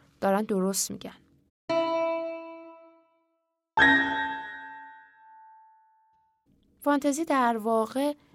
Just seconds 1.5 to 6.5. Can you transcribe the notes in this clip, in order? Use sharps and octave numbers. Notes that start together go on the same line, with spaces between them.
E4
A5 G6 G#6 A#6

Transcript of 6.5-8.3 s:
فانتزی در واقع